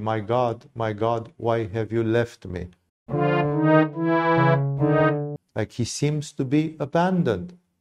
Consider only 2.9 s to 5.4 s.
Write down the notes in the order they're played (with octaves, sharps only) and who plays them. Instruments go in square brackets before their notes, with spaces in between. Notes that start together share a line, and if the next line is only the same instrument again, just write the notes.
[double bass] D3 [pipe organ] F3 F4
[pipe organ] D#3 D#4
E3 E4
[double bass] C#3
[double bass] D3 [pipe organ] D#3 D#4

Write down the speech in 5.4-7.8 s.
Like he seems to be abandoned.